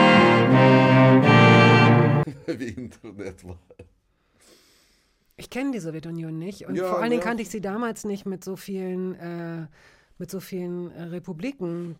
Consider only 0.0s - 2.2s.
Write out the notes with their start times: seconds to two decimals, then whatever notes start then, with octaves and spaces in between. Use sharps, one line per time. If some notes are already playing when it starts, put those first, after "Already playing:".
Already playing: D#3 G3 A#3 F4 C5
0.15 A#2
0.51 C3 G3 C4 D#4
0.88 C3
1.24 A#2 D3 F3 A3 D4 G4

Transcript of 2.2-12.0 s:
wie Internet war. Ich kenne die Sowjetunion nicht und Ja, vor allen Dingen ja. kannte ich sie damals nicht mit so vielen, äh, mit so vielen äh, Republiken.